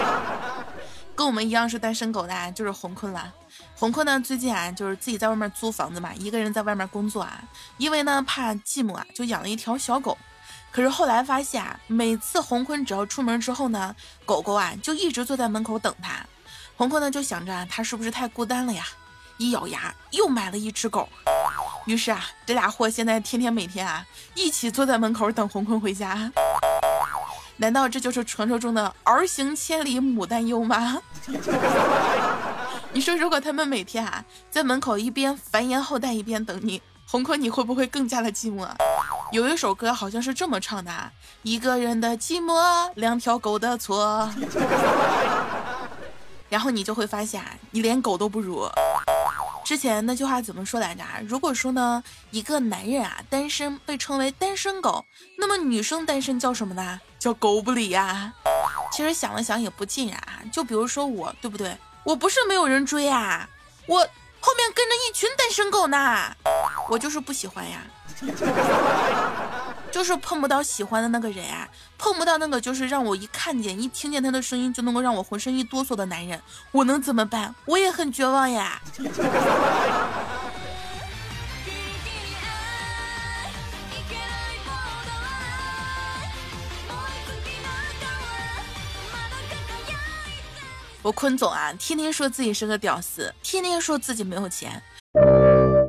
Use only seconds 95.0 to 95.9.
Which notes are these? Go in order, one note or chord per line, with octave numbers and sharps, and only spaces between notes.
C2 D5